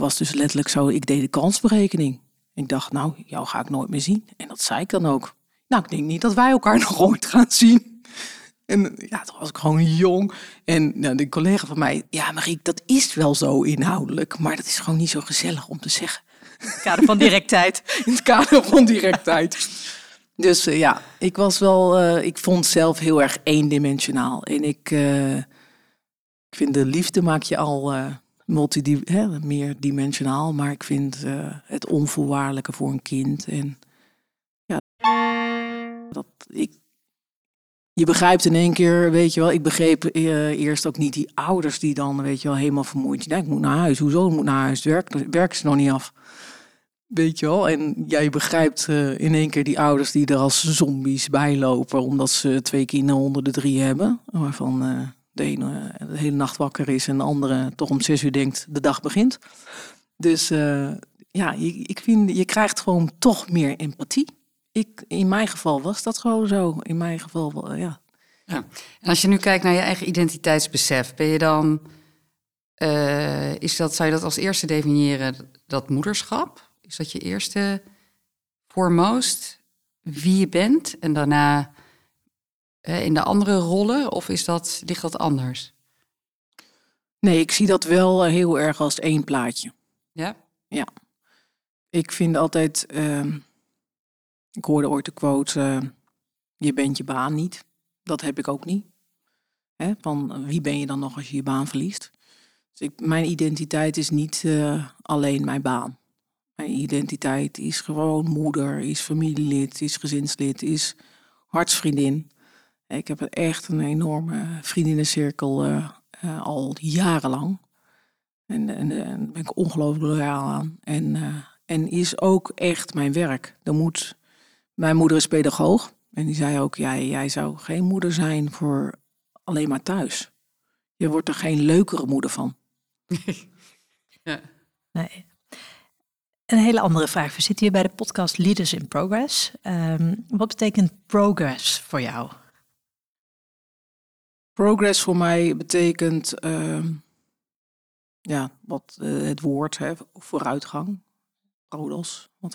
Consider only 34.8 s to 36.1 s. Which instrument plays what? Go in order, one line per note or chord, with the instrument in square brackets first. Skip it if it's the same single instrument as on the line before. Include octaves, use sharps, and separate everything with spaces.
[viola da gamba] A#3 [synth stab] A5 C#6 A6